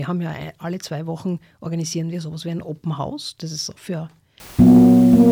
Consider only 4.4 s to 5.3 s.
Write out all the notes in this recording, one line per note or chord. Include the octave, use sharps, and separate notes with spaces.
A#2 F#3 A#3 B3
A#3